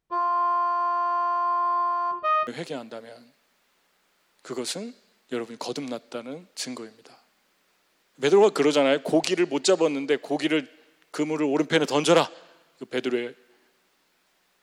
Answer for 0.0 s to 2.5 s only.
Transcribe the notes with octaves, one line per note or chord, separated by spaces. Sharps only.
F4
D#5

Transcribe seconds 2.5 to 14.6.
회개한다면 그것은 여러분이 거듭났다는 증거입니다. 베드로가 그러잖아요. 고기를 못 잡았는데 고기를 그물을 오른편에 던져라. 그 베드로의